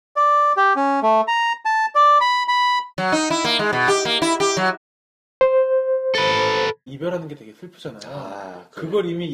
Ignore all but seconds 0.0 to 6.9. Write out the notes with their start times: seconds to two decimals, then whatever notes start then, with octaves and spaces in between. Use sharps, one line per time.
0.16 D5
0.57 G4
0.76 C#4
1.03 A3
1.28 A#5
1.65 A5
1.95 D5
2.21 B5
2.48 B5
2.98 F#3
3.12 D#4
3.30 E4
3.44 A#3
3.59 G#3
3.73 B2
3.88 G4
4.05 A#3
4.22 E4
4.40 G4
4.57 F#3
5.41 C5
6.15 A4 B4